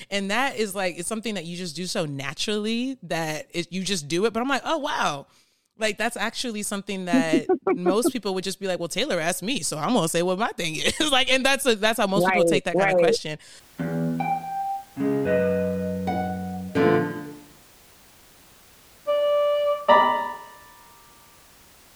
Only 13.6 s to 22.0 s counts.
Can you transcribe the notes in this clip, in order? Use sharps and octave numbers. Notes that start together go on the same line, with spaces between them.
E2
G5
C#3 G#3
F#2 B4 D#5
F#5
A#2 D3 F3 A3 B3
D5
D5 A#5 B5